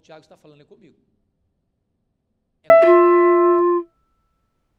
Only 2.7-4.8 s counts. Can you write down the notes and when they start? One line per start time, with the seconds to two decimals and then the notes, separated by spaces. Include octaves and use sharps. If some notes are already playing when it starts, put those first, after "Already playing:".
Already playing: E5
2.82 G4
2.85 F4